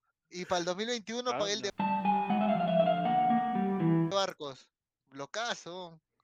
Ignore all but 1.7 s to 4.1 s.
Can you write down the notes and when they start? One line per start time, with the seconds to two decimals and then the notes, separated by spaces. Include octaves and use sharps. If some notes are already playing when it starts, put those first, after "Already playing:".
1.79 G3 A5
2.05 G3 G#5
2.30 G#3 F#5
2.41 E5
2.49 F5
2.55 F3
2.60 F5
2.68 E5
2.80 D3 E5
2.86 F5
3.05 A#3 F#5
3.30 A#3
3.55 G3
3.80 E3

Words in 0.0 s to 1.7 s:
Y para el 2021 pagué el de.